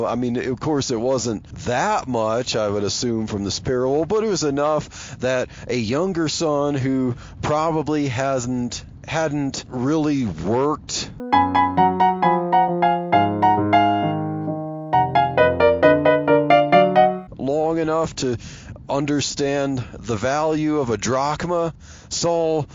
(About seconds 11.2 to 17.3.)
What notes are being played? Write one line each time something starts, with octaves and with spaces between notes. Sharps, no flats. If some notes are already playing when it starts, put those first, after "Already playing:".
Already playing: B3
F#2 G#5 B5
G#5 B5
F#3 F#5 A#5
F#5 A#5
F3 G#5 B5
F#5 A#5
F3
F5 G#5
G#2 F5 G#5
F#5 A#5
G#2
F5 G#5
D#3
D#3
F1 F#5 A#5
F5 G#5
F2 B4 D#5
A#4 D5
D3 B4 D#5
B4 D#5
D3 A#4 D5
D5 F5
F#3 D5 F5
D#5 F#5